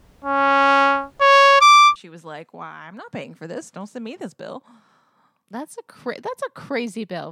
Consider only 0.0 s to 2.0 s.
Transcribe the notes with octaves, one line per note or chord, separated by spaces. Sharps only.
C#4
C#5
D6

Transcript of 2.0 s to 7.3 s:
she was like, "Why I'm not paying for this? Don't send me this bill." That's a cra- that's a crazy bill,